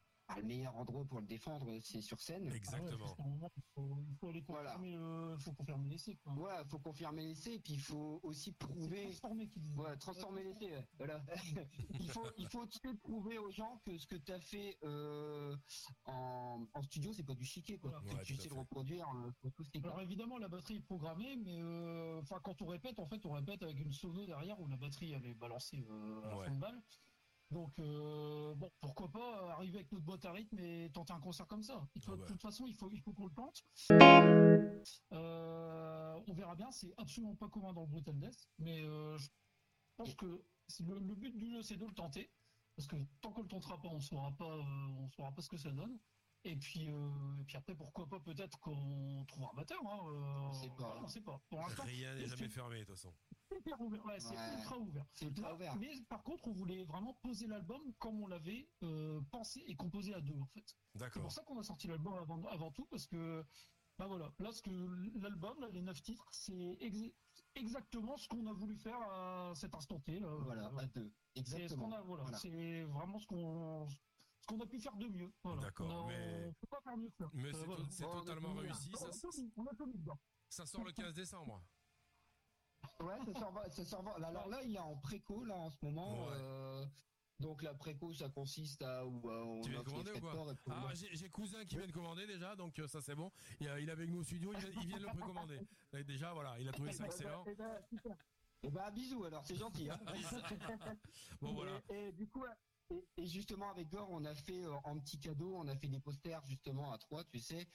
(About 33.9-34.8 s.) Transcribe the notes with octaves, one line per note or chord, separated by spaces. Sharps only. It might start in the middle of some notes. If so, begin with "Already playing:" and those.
Already playing: E3 G#3
C#4 F4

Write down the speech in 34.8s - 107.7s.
Euh, on verra bien, c'est absolument pas commun dans le Brutal Death, mais euh, je pense que le, le but du jeu c'est de le tenter parce que tant qu'on le tentera pas on saura pas euh, on saura pas ce que ça donne. Et puis, euh, et puis après, pourquoi pas peut-être qu'on trouvera un batteur. Hein, euh, On sait pas. voilà, on sait pas. Pour l'instant, Rien n'est jamais fermé de toute façon. Hyper ouvert. Ouais, c'est Ouais. ultra ouvert. C'est ultra ouvert. Mais par contre, on voulait vraiment poser l'album comme on l'avait euh, pensé et composé à deux, en fait. C'est pour ça qu'on a sorti l'album avant, avant tout, parce que, bah voilà, là, ce que l'album, les neuf titres, c'est ex- exactement ce qu'on a voulu faire à cet instant T. Là. Voilà, à deux. C'est ce Exactement. voilà, Voilà. c'est vraiment ce qu'on ce qu'on a pu faire de mieux. Voilà. D'accord, mais- on peut pas faire mieux que ça. Mais Euh, c'est voilà. totalement réussi. Ça, dedans. ça sort le 15 décembre. Ouais, ça sort, ça sort. Alors là, il est en préco là en ce moment. Ouais. euh, donc la préco, ça consiste à où euh, on Tu viens commander ou quoi et Ah, j'ai cousin qui vient de commander déjà, donc euh, ça c'est bon. Il, est avec nous au studio, il vient, il vient de le précommander. Et Déjà, voilà, il a trouvé ça excellent. Eh ben, super. Eh ben, bisous alors, c'est gentil. Hein. Bon voilà. Et, et du coup, et, et justement avec Gore, on a fait euh, en petit cadeau, on a fait des posters justement à trois, tu sais.